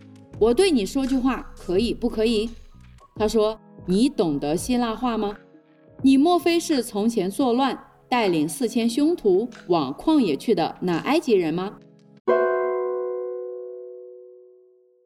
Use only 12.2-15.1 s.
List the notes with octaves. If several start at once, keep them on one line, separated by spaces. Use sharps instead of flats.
F#4 B4 C5 E5